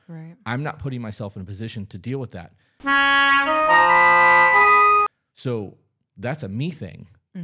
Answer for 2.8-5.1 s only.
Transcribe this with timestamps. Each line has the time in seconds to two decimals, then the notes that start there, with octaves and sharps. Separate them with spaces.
2.86 C#4
3.47 D#4
3.69 F3 A#5
3.89 B5
4.54 G#4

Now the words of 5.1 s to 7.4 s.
So that's a me thing.